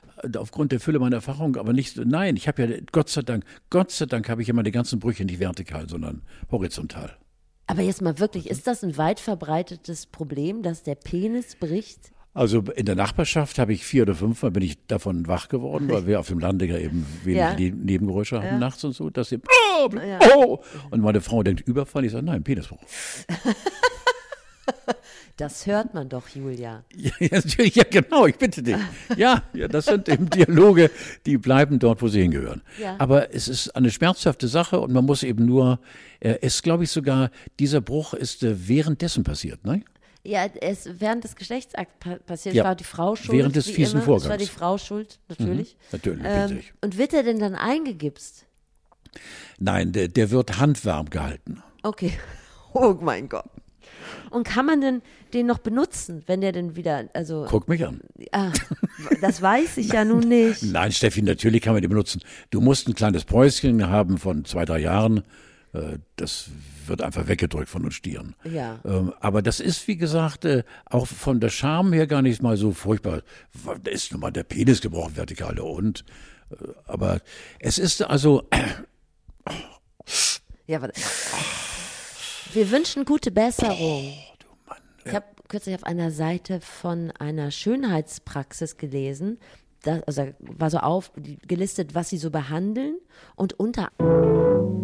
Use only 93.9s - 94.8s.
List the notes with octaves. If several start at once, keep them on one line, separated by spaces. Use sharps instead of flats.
E2 C#3 E3 B4
A4
A4
B4
G#2 F#3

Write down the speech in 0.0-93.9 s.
äh, aufgrund der Fülle meiner Erfahrung, aber nicht, nein, ich habe ja, Gott sei Dank, Gott sei Dank habe ich ja meine ganzen Brüche nicht vertikal, sondern horizontal. Aber jetzt mal wirklich, ist das ein weit verbreitetes Problem, dass der Penis bricht? Also in der Nachbarschaft habe ich vier oder fünfmal bin ich davon wach geworden, weil wir auf dem Lande ja eben wenig Ja. Ne- Nebengeräusche haben nachts und so, dass sie oh, oh, und meine Frau denkt Überfall, ich sage nein, Penisbruch. Das hört man doch, Julia. Ja, natürlich, ja, genau, ich bitte dich. Ja, ja, das sind eben Dialoge, die bleiben dort, wo sie hingehören. Ja. Aber es ist eine schmerzhafte Sache und man muss eben nur, äh, es glaube ich sogar, dieser Bruch ist äh, währenddessen passiert, ne? Ja, es während des Geschlechtsakts pa passiert, Ja. war die Frau schuld. Während des fiesen immer. Es war Vorgangs. die Frau schuld, natürlich. Natürlich, Ähm, bitte ich. und wird er denn dann eingegipst? Nein, der, der wird handwarm gehalten. Okay. Oh mein Gott. Und kann man denn den noch benutzen, wenn der denn wieder, also, Guck mich an. ah, das weiß ich ja nun nicht. Nein, Steffi, natürlich kann man die benutzen. Du musst ein kleines Päuschen haben von zwei, drei Jahren. Äh, Das wird einfach weggedrückt von uns Stieren. Ja. Ähm, Aber das ist, wie gesagt, äh, auch von der Charme her gar nicht mal so furchtbar. Da ist nun mal der Penis gebrochen, vertikal der Hund. Äh, Aber es ist also, Ja, warte. Wir wünschen gute Besserung. Oh, Ich habe kürzlich auf einer Seite von einer Schönheitspraxis gelesen, da, also war so auf, gelistet, was sie so behandeln und unter